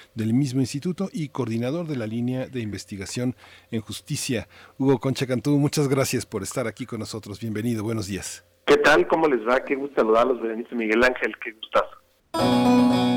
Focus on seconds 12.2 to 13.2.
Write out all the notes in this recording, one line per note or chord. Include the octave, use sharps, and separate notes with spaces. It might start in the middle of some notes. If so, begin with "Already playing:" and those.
E4
B2 F#3 C#4
C#4
B3
C#4
B2 F#3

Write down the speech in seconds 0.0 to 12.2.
del mismo instituto y coordinador de la línea de investigación en justicia. Hugo Concha Cantú, muchas gracias por estar aquí con nosotros. Bienvenido, buenos días. ¿Qué tal? ¿Cómo les va? Qué gusto saludarlos, Berenice Miguel Ángel, qué gustazo.